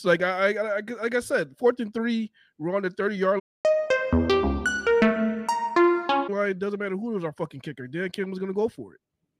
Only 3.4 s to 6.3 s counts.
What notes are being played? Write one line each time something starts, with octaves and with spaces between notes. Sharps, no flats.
D#5
C5
E2
G4
C#2
F#6
A#4
A3
A#5
F4
C#4